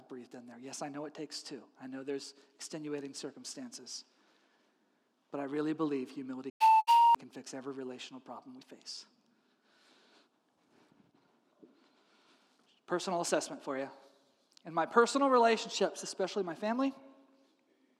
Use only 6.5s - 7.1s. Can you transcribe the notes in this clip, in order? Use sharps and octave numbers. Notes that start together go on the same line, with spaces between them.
A5
A#5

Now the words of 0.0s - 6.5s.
breathed in there. Yes, I know it takes two, I know there's extenuating circumstances, but I really believe humility